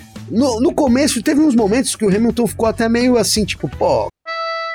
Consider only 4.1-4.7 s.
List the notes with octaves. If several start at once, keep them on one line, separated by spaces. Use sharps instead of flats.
E5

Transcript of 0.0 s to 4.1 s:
No, no começo, teve uns momentos que o Hamilton ficou até meio assim, tipo, pô,